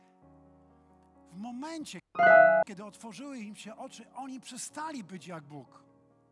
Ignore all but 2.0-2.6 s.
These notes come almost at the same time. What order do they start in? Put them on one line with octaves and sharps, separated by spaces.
D#6 F5 F#6 E5 G#5